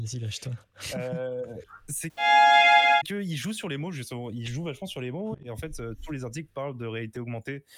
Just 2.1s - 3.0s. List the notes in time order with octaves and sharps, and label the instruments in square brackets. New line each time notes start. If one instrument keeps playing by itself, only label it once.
[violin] F5 G#5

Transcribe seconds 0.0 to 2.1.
Vas-y, lâche-toi. C'est